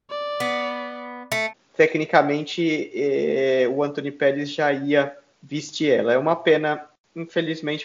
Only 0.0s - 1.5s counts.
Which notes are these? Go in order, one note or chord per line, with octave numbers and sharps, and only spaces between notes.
D5
B3
A3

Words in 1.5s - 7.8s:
tecnicamente é, o Anthony Pérez já ia vestir ela. É uma pena, infelizmente